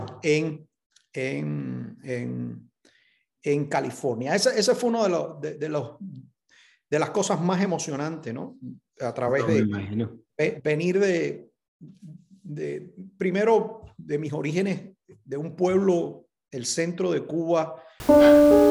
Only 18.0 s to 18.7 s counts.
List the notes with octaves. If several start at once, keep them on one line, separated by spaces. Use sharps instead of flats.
D4
G#4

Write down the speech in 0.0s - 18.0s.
en, en, en, en California. Ese, ese, fue uno de los, de, los, de las cosas más emocionantes, ¿no? A través de venir de, de, primero, de mis orígenes, de un pueblo, el centro de Cuba,